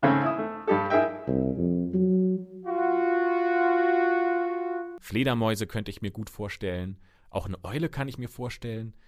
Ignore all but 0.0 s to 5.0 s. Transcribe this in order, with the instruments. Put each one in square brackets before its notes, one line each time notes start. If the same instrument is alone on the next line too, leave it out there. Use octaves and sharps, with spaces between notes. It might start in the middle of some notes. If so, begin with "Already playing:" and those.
[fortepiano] G#2 C#3 A3 C4 C#4
E4 D#6
A3
G2 G4 A4
E4 G#4 A#4 E5 G5
[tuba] C2
F2
F#3
[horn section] F4 F#4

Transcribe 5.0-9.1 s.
Fledermäuse könnte ich mir gut vorstellen. Auch eine Eule kann ich mir vorstellen.